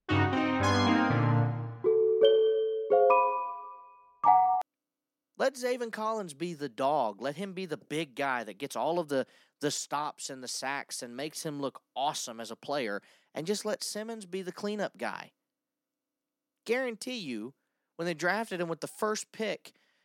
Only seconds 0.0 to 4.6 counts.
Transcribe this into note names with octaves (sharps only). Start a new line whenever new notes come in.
G2 C#3 D#4 F#4
C4 D#4
G2 G3 B3 G#5 C6
A#3 C4 D#4
A#2 D3
F#4 A4
A4 C#5 G7
G#4 C5 F5
B5 D6 D#7
F#5 G#5 A#5 D6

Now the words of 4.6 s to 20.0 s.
Let Zaven Collins be the dog. Let him be the big guy that gets all of the, the stops and the sacks and makes him look awesome as a player. And just let Simmons be the cleanup guy. Guarantee you, when they drafted him with the first pick,